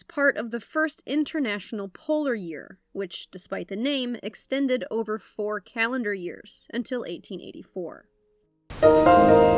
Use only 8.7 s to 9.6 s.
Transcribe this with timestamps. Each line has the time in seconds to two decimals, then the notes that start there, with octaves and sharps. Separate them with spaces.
8.83 D#2 A#4 D#5
9.06 C5 F5
9.16 D#3 G#3 C4
9.29 A#4 D#5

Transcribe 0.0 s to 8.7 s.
part of the first international polar year, which, despite the name, extended over four calendar years until 1884.